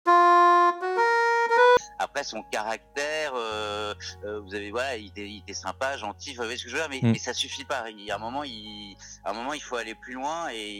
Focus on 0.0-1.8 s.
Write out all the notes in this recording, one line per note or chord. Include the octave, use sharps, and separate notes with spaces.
F4
F#4
A#4
A#4
B4